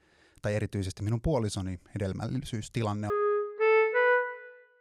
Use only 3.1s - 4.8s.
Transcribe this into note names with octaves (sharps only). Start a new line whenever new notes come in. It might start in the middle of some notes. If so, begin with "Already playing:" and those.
Already playing: G#4
A4
B4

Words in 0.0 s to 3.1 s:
tai erityisesti minun puolisoni hedelmällisyystilanne